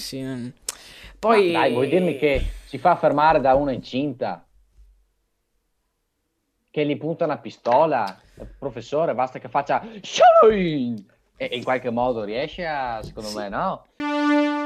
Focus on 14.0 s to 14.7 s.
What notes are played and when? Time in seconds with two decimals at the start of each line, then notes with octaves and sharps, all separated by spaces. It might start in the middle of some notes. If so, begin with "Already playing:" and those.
Already playing: D4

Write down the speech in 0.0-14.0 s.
sì. Poi. Ma dai, vuoi dirmi che si fa fermare da una incinta? Che gli punta una pistola? Professore, basta che faccia! E in qualche modo riesce a, secondo Sì. me, no?